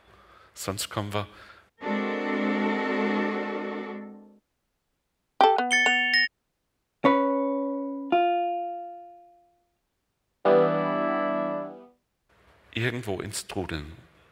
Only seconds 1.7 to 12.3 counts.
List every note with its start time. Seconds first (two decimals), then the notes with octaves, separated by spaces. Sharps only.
1.82 G#3 C4 D4 F#4 A4 A#4
5.41 G4 A4
5.58 B3
5.71 A6 C#7 G7
5.86 B3 F7
6.14 A#6
7.05 C#4 B4
8.12 F4
10.45 E3 G3 B3 D4 E4